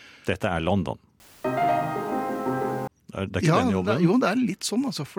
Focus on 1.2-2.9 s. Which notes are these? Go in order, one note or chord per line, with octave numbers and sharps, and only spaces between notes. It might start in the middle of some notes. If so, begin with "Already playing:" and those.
C3 D#5
D#3 F5
D#5
D#3
G#3
C4
C4
C3
G#3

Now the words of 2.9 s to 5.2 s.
Er, det ikke Ja, den jobben? Det, jo, det er litt sånn, altså.